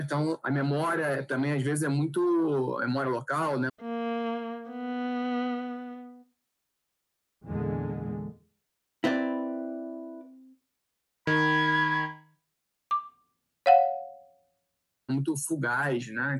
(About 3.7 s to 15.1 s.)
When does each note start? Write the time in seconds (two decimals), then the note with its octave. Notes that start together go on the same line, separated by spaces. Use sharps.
3.82 A#3
4.71 B3
7.46 E2 A#2 D3 G#3
9.04 C4 E4 B4 D5 A#5
11.27 D#3 B5 G#6
12.91 D6
13.66 C#5 F5 F#5